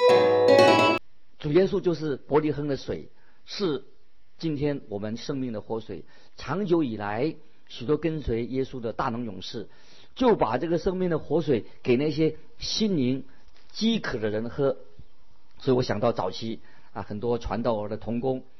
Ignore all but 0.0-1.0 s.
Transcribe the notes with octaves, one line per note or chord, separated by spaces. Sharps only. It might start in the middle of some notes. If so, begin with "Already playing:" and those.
Already playing: B4
G#2 F#3
C#4
F#4
E4
E4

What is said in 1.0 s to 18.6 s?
主耶稣就是伯利恒的水，是今天我们生命的活水。长久以来，许多跟随耶稣的大能勇士，就把这个生命的活水给那些心灵饥渴的人喝。所以我想到早期啊，很多传道的童工，